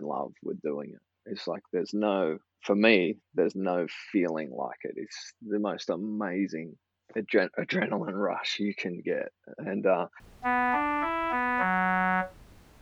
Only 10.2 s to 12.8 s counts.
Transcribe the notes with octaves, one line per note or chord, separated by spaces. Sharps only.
B3
D4
E4
B3
F#3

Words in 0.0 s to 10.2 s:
love with doing it. It's like there's no, for me, there's no feeling like it. It's the most amazing adre- adrenaline rush you can get, and uh,